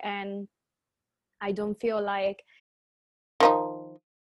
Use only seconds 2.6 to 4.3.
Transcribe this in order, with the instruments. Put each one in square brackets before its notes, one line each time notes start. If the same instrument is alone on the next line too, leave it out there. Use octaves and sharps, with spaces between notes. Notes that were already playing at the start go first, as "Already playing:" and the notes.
[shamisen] D#3 F3 D#4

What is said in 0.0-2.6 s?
And I don't feel like